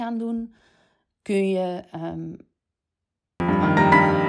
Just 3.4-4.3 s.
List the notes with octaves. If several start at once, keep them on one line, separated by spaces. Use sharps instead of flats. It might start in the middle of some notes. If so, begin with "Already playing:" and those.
Already playing: F2 B5
G2
D#3
G3 A#5 A#6
G2 B5 B6